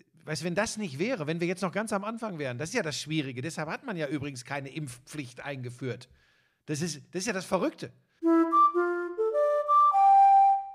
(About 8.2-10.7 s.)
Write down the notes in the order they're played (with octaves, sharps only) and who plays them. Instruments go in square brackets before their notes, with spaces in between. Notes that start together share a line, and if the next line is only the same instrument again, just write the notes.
[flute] E4
D6
F4
A4
D5
D6
G5